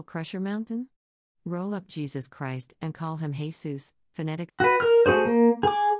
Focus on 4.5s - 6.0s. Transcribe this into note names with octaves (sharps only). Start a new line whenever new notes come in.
F#4 B4
A#4 F6
A3 C4 F#4 G#4 C5
A#3
G#4 D6